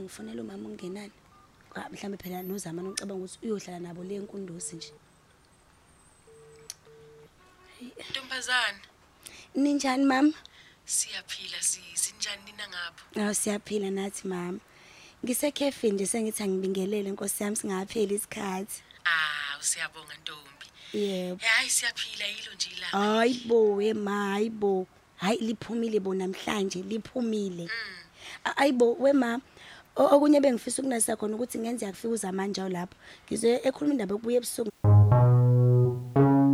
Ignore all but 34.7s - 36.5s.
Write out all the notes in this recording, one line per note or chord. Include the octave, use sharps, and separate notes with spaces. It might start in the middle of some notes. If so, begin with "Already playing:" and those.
G#2
B2
C#3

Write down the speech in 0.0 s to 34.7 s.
ngifonele umama ungenani Ah, mhlambe phela nozamani ucabanga ukuthi uyohlala nabo le nkundozi nje Ntombazana, ninjani mama siyaphila si sinjani nina ngapho? Awu siyaphila nathi mama. Ngisekhefini nje sengithi angibingelele Nkosi yami singapheli isikhathi. Ah, siyabonga Ntombi. Yebo. Hayi siyaphila yilo nje la. Hayibo ema hayibo. Hayi liphumile bo namhlanje liphumile. A- Hayibo wema o- okunye bengifisa ukunasa khona ukuthi ngenze yakufika uzamanje lapho. Ngizwe ekhuluma indaba yokubuya ebusuku